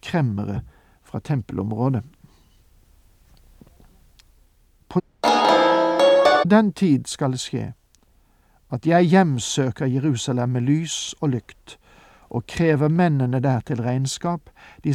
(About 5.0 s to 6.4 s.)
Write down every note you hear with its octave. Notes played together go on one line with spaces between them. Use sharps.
A#3 B3 E4 G#4
F3 E4
C#5
D5 F#5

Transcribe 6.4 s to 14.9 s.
den tid skal det skje at jeg hjemsøker Jerusalem med lys og lykt, og krever mennene der til regnskap, de